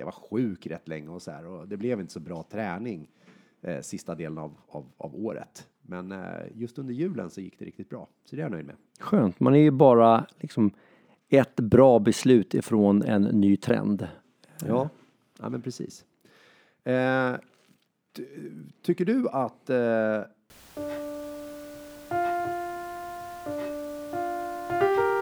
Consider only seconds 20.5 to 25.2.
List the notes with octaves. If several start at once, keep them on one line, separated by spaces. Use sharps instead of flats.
D4
F4
F4
D4
F4
F4
G4
A#4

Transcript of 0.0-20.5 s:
Jag var sjuk rätt länge och så här och det blev inte så bra träning eh, sista delen av, av, av året. Men eh, just under julen så gick det riktigt bra, så det är jag nöjd med. skönt, man är ju bara liksom ett bra beslut ifrån en ny trend. Ja, ja men precis. Eh, tycker du att eh,